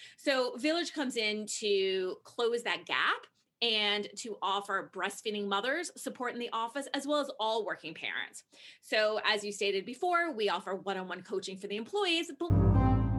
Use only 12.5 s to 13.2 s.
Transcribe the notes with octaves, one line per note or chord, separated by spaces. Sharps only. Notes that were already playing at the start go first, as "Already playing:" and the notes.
Already playing: A1 G2
C4